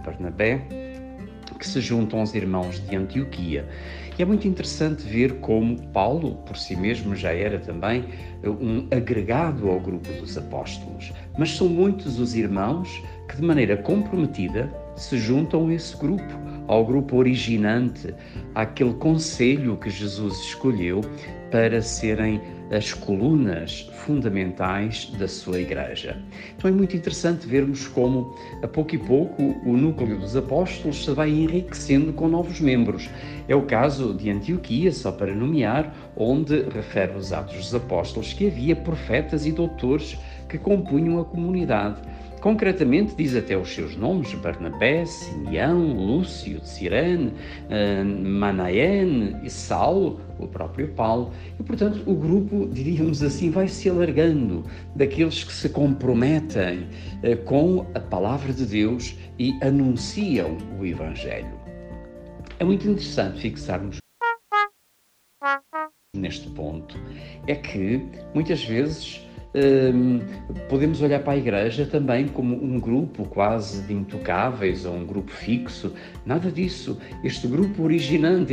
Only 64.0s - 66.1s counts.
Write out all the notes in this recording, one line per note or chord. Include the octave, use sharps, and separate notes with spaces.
A#4
G#4
C#4
D#4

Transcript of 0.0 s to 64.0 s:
Barnabé, que se juntam aos irmãos de Antioquia. E é muito interessante ver como Paulo, por si mesmo, já era também um agregado ao grupo dos apóstolos. Mas são muitos os irmãos que, de maneira comprometida, se juntam a esse grupo, ao grupo originante, àquele conselho que Jesus escolheu para serem as colunas fundamentais da sua igreja. Então é muito interessante vermos como, a pouco e pouco, o núcleo dos apóstolos se vai enriquecendo com novos membros. É o caso de Antioquia, só para nomear, onde refere os Atos dos Apóstolos que havia profetas e doutores que compunham a comunidade Concretamente, diz até os seus nomes: Barnabé, Simeão, Lúcio, Cirene, eh, Manaén e Saulo, o próprio Paulo. E, portanto, o grupo, diríamos assim, vai se alargando daqueles que se comprometem eh, com a palavra de Deus e anunciam o Evangelho. É muito interessante fixarmos